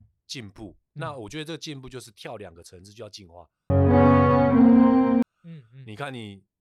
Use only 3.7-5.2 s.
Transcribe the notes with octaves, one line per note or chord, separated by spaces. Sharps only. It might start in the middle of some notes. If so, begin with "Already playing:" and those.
Already playing: F#2 C#3
B3 C#4
A#3 C4